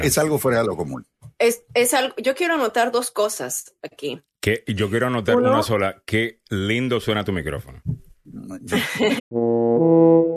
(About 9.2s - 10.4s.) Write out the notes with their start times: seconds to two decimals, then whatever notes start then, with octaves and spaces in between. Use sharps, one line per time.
9.33 A#2
9.78 E3